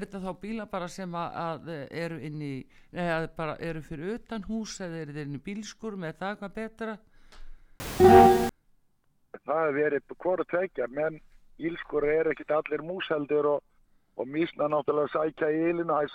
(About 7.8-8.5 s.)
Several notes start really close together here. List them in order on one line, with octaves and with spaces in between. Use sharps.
F#4 G4 A#3